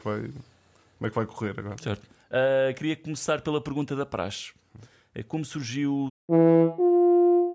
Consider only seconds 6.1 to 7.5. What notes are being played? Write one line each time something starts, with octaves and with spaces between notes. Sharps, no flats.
E3
F4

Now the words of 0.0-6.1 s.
vai, como é que vai correr agora. Certo. Uh, queria começar pela pergunta da praxe. É como surgiu o